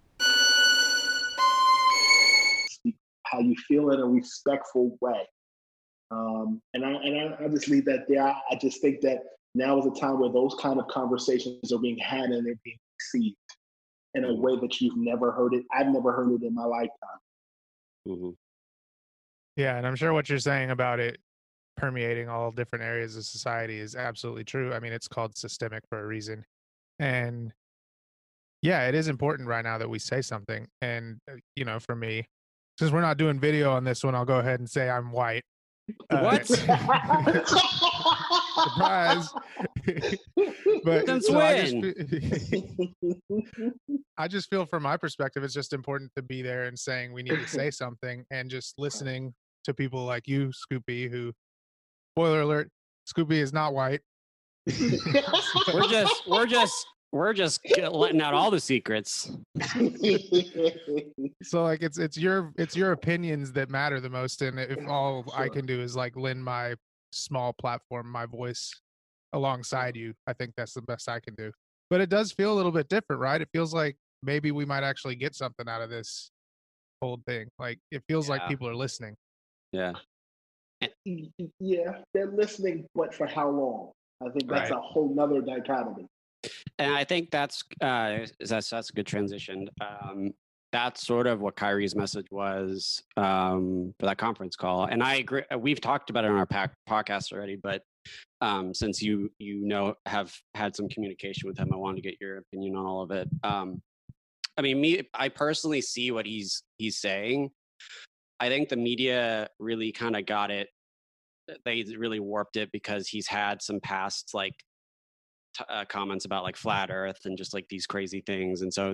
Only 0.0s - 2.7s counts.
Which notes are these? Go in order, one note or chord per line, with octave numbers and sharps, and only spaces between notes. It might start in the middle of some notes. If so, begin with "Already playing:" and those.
F#6
C6
C#7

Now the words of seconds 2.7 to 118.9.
speak how you feel in a respectful way. Um, and I and I, I just leave that there. I, I just think that now is a time where those kind of conversations are being had and they're being received in a way that you've never heard it. I've never heard it in my lifetime. Mm-hmm. Yeah, and I'm sure what you're saying about it permeating all different areas of society is absolutely true. I mean, it's called systemic for a reason. And yeah, it is important right now that we say something. And, uh, you know, for me, since we're not doing video on this one, I'll go ahead and say I'm white. Uh, Surprise. but so I just, I just feel from my perspective, it's just important to be there and saying we need to say something and just listening to people like you, Scoop B, who, spoiler alert, Scoop B is not white. we're just we're just we're just letting out all the secrets. so like it's it's your it's your opinions that matter the most and if all i can do is like lend my small platform my voice alongside you i think that's the best i can do but it does feel a little bit different right it feels like maybe we might actually get something out of this whole thing like it feels like people are listening Yeah. yeah, they're listening, but for how long? I think that's Right. a whole nother dichotomy. And I think that's uh, that's that's a good transition. Um, that's sort of what Kyrie's message was um, for that conference call. And I agree. uh, We've talked about it on our pack, podcast already, but um, since you you know have had some communication with him, I wanted to get your opinion on all of it. Um, I mean, me, I personally see what he's he's saying. I think the media really kind of got it. They really warped it because he's had some past like t- uh, comments about like flat Earth and just like these crazy things, and so